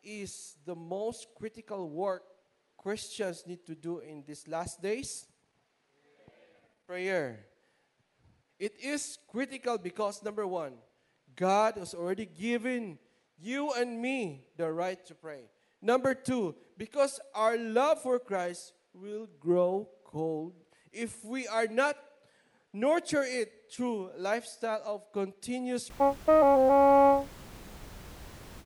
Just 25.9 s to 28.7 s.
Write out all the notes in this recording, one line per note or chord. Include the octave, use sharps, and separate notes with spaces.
C#4
D#4
C#4
C4
C#4